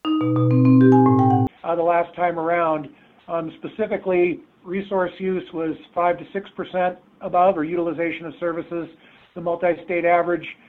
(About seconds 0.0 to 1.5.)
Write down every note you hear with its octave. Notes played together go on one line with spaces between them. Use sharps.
D#4
B2
B2
C4
C4
G4
G#5
A2
G5
F#5